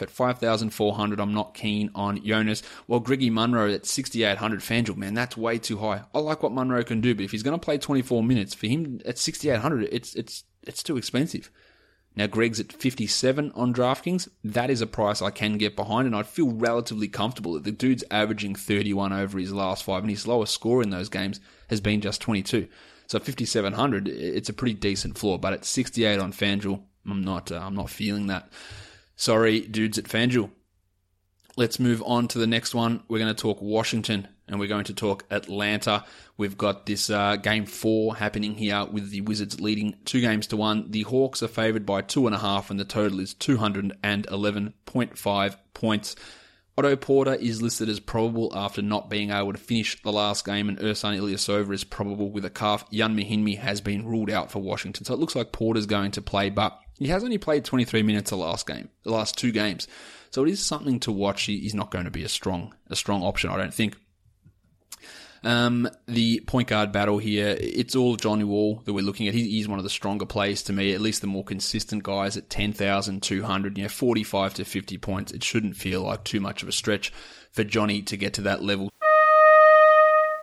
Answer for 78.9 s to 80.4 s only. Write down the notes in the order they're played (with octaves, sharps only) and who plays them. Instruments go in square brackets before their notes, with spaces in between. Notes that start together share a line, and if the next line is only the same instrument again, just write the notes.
[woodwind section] D#5